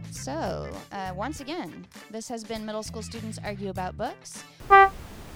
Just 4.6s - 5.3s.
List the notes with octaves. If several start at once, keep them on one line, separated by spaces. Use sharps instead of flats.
G4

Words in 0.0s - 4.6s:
So, uh, once again, this has been Middle School Students Argue About Books.